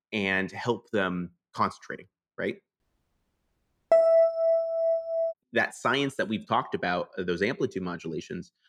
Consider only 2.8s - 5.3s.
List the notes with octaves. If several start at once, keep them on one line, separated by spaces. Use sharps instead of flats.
E5